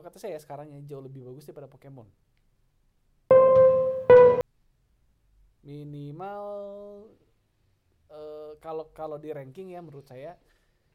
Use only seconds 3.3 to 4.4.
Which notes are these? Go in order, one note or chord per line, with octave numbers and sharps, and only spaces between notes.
C5
B4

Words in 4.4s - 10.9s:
Minimal eh, kalau kalau di ranking ya menurut saya